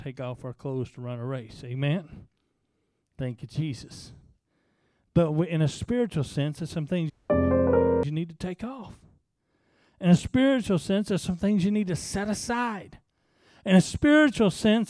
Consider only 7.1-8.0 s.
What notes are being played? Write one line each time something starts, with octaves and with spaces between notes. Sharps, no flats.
F1 F2 C3 F3 G#3 D5
C5
B4
A#4